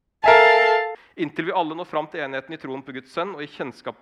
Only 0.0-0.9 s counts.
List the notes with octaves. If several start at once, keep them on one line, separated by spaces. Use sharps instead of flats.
A4 A#4 E5 F5 G#5 A5